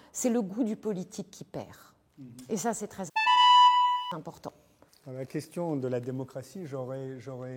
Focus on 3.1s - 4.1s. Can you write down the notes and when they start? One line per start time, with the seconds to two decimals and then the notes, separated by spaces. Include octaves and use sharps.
3.16 A5
3.26 B5
3.37 B5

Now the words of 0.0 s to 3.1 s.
c'est le goût du politique qui perd. Mhm. Et ça, c'est très